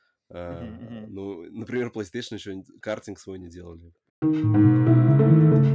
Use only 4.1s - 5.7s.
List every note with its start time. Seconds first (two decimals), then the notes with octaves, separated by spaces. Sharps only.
4.22 D#3
4.43 A2
4.54 G#2
4.65 B2
4.86 B2 E4
5.08 C#3
5.19 A3
5.30 D#3
5.52 C#3 A3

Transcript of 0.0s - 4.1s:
Uh, Ну, например, PlayStation еще картинг свой не делали.